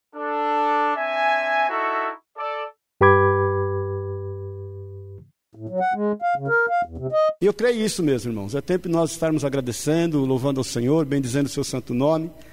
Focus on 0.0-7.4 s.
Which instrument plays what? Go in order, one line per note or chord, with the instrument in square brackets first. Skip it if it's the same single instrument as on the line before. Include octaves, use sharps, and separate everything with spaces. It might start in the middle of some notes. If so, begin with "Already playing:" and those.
[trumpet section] D4 A4
C4 D4 E5 G#5
D#4 E4 F#4 A4 E5 C#6
A4 D5
[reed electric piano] G2 G4 B4 B5 D6 G#6
[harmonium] A2
F#3
F#5
G#3
F5
C#3
A#4
F5
E2
C3
D#5